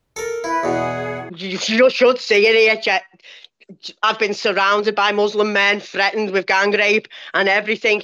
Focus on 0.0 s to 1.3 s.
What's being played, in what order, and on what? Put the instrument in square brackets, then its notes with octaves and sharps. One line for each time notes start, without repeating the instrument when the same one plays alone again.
[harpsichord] A4 A#4
[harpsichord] E4 [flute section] B4
[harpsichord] E2 B2 [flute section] G#4 F#5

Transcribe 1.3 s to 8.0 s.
You should see it here. I've been surrounded by Muslim men, threatened with gang rape and everything.